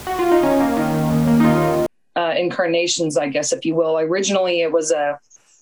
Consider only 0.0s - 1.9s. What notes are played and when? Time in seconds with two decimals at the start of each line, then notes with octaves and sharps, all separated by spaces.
0.07 F#4
0.19 F4
0.31 D#4
0.43 D#3 C#4
0.60 A#3
0.77 D#3
0.94 D#3
1.10 D#2
1.27 A#3
1.40 D#4
1.44 D#2 F4
1.61 D#3